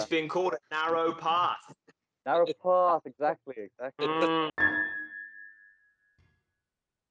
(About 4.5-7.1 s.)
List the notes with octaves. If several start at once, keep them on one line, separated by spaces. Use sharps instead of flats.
G#6 A6